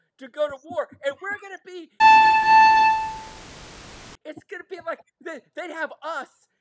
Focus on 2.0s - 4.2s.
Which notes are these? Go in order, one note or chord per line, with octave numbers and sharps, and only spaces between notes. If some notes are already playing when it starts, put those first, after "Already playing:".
Already playing: A5
A5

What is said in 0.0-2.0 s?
to go to war, and we're gonna be.